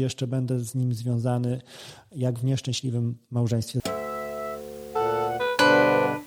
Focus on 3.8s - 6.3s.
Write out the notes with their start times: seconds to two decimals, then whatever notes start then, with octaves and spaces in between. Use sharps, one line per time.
3.85 D2 E5
4.95 A#2 A4 F#5
5.40 B4
5.59 G2 B2 D3 D4 B4 C5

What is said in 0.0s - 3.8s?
jeszcze będę z nim związany jak w nieszczęśliwym małżeństwie